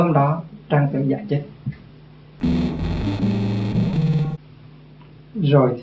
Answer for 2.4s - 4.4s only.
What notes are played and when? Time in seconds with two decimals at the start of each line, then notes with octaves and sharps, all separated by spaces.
2.43 D2 E3 F#3 B3
2.79 F#1 E2
3.03 G#2 D4
3.22 A2 G3 A3
3.74 A#2 E3 F#3 G3
3.93 D3 E3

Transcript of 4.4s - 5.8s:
Rồi